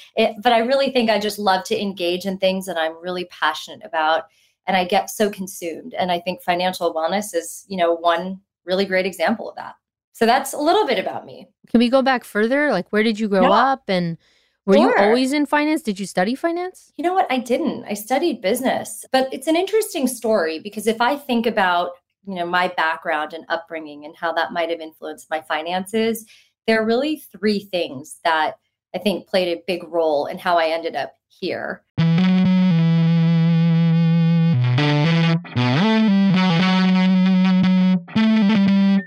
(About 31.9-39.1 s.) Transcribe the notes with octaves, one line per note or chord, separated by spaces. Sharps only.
E3
F#3
F#3
E3
B2
D3
E3
B2
A3
G3
E3
F#3
E3
F#3
F#3
A3
G3
A3
G3
G3